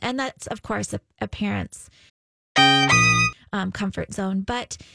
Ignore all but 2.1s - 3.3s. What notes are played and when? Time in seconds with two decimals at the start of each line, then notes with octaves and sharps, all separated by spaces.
2.56 C#3 G5 D#6 A#6
2.90 A#1 D#6 B6